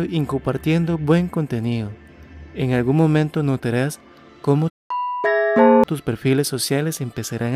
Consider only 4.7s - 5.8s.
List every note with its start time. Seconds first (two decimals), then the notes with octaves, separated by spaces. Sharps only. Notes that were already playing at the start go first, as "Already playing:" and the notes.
4.90 B5
5.24 G#4 E5 G#6 A#6
5.56 A#3 G#4 C5 A5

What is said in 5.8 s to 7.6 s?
tus perfiles sociales empezarán